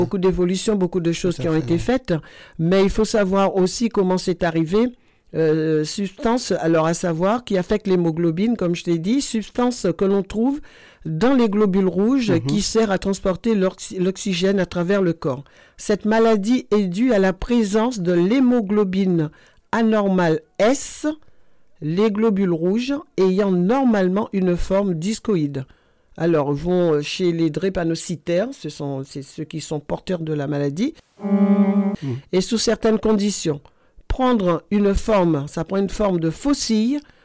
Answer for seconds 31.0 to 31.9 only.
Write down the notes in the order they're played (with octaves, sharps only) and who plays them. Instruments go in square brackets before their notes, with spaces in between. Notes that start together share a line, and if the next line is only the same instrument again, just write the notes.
[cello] G3 G#3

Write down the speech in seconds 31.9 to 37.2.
Mhm. et sous certaines conditions. Prendre une forme, ça prend une forme de faucille